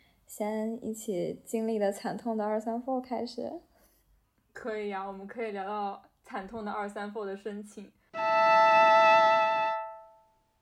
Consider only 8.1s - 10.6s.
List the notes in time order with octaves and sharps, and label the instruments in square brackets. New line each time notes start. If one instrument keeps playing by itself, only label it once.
[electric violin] E5 A5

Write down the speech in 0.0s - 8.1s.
先一起经历的惨痛的二三 four 开始。可以呀，我们可以聊到惨痛的二三 four 的申请。